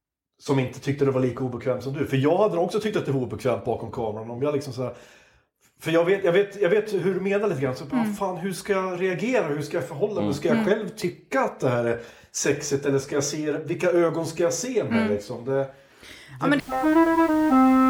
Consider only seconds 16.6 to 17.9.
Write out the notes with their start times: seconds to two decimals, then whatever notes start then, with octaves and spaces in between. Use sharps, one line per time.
16.69 C4
16.83 D#4
16.95 E4
17.05 E4
17.17 E4
17.28 D#4
17.50 C4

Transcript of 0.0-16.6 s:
som inte tyckte det var lika obekvämt som du? För jag hade också tyckt att det var obekvämt bakom kameran. Om jag liksom så här, för jag vet, jag, vet, jag vet hur du menar lite grann. Så, Mm. bara, fan, hur ska jag reagera? Hur ska jag förhålla mig? Ska jag själv tycka att det här är sexigt? Eller ska jag se det? Vilka ögon ska jag se med? Liksom? Det, det, Mm.